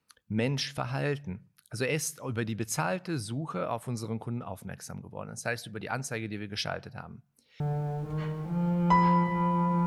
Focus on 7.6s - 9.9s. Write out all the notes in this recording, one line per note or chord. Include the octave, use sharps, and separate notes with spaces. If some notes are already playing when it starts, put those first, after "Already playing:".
Already playing: D3
D#3
F3
B5
F3